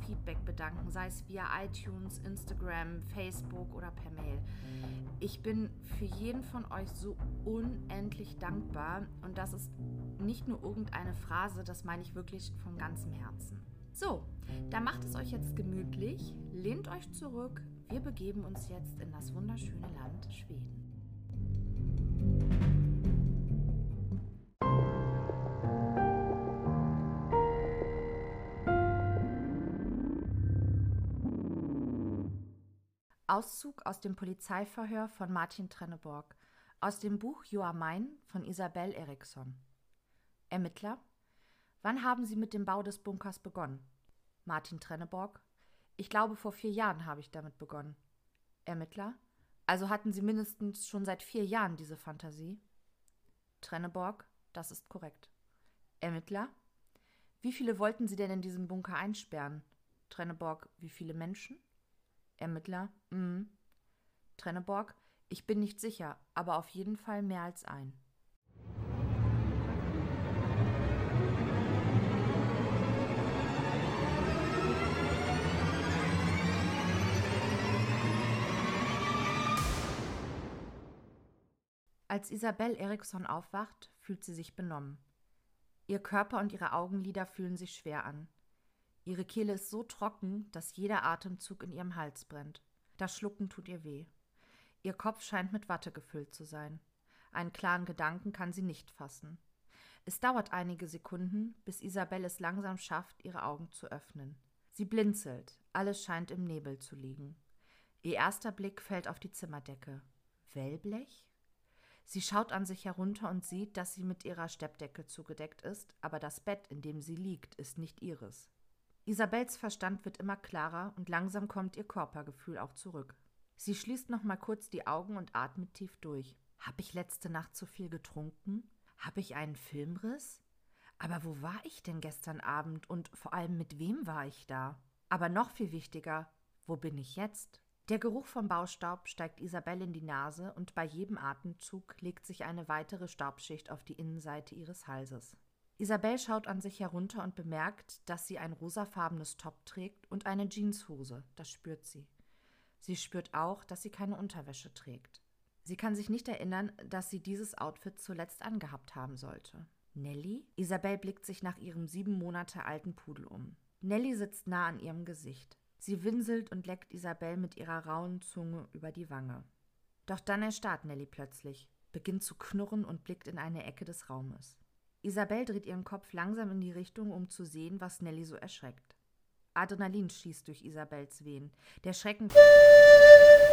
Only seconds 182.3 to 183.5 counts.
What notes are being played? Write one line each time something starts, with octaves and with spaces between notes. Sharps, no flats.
D5